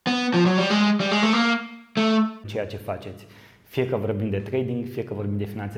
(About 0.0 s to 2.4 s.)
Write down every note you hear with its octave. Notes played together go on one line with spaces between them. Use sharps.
B3
F3
F#3
G3
G#3
G3
G#3
A3
A#3
A3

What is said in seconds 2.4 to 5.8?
ceea ce faceți. Fie că vorbim de trading, fie că vorbim de finanțe